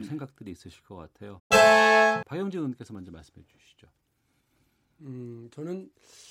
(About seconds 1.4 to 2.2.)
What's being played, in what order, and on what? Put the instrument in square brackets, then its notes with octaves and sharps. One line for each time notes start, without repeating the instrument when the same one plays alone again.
[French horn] A3 [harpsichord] A4 C5 E5 [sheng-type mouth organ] G#5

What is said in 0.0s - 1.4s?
생각들이 있으실 것 같아요.